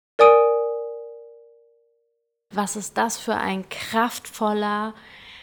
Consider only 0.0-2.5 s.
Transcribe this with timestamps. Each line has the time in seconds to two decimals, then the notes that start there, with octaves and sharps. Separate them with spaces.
0.19 A#4 D5 G#5 D#6 D7 D#7